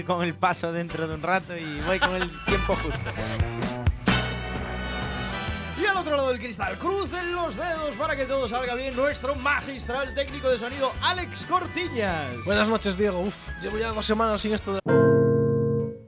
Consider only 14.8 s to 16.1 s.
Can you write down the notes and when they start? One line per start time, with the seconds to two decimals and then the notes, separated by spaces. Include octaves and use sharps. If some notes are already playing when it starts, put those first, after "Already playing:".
14.86 F2 A2 C#3 A3 A#4 C5